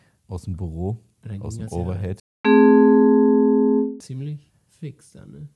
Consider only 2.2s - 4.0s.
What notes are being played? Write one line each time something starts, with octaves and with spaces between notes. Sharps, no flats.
A3 C4 G#4